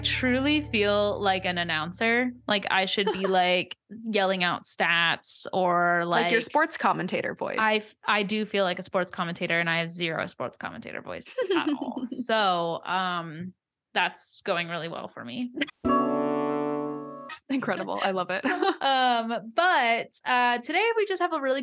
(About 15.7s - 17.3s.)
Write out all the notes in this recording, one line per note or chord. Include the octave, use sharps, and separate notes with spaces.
D3 B3 C#4 F#4 C#5 D5 E5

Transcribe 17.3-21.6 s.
incredible i love it um, but uh, today we just have a really